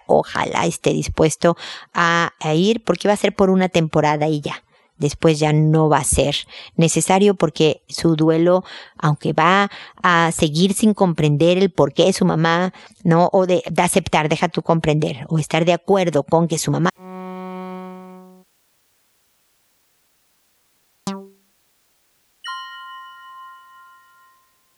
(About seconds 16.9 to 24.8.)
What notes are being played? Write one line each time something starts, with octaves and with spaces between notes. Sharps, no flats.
F#3
G3
C6 F6 A#6 F#7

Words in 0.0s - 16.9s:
Ojalá esté dispuesto a, ir porque va a ser por una temporada y ya después ya no va a ser necesario porque su duelo, aunque va a seguir sin comprender el por qué su mamá, no, o de, aceptar, deja tú comprender, o estar de acuerdo con que su mamá